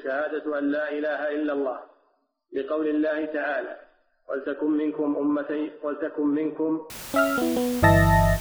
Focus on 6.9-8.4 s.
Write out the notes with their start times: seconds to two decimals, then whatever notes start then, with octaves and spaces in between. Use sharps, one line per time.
7.14 C#4 E5 F6
7.38 B3 E4
7.56 B3
7.82 G1 E3 D#5 E5 A5 A#6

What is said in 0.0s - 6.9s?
شهادة أن لا إله إلا الله. لقول الله تعالى ولتكن منكم أمة ولتكن منكم